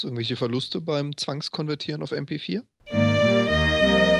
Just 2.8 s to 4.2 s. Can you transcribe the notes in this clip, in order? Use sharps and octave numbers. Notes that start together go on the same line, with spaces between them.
G#2 D#3 A#3 D5
A#2 G3 A#3
D#2 D#3 A#3 D#5
C2 C3 F3 A#3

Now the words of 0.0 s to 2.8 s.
Irgendwelche Verluste beim Zwangskonvertieren auf MP4?